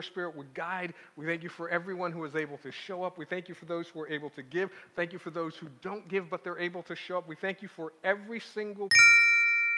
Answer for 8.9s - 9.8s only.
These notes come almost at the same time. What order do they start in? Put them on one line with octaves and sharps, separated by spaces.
A#6 D7 F6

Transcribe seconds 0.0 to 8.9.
spirit would guide. We thank you for everyone who is able to show up. We thank you for those who are able to give. Thank you for those who don't give, but they're able to show up. We thank you for every single